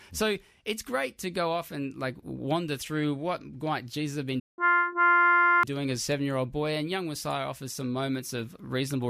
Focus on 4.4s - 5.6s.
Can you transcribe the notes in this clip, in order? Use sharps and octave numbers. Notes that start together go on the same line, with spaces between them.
F4
F4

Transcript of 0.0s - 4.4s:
So it's great to go off and like wander through what might Jesus have been